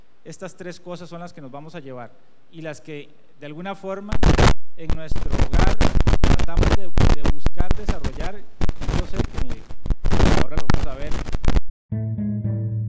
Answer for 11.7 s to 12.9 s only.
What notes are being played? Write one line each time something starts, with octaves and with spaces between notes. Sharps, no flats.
A2 A3
A2 G#3
A2 G3
A2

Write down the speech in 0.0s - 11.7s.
estas tres cosas son las que nos vamos a llevar y las que de alguna forma en nuestro hogar tratamos de, de buscar desarrollar. Yo sé que ahora lo vamos a ver